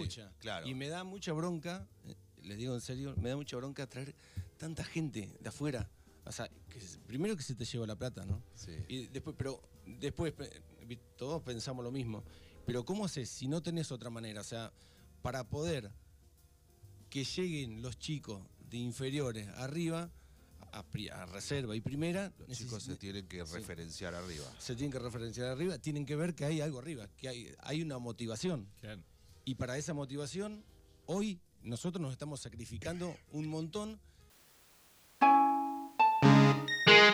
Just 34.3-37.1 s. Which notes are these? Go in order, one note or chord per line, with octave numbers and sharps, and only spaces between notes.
C#4 E4 G#5
A5
C#3 G#3 D4 D#4
A#6
G#3 F4 G#4 A#4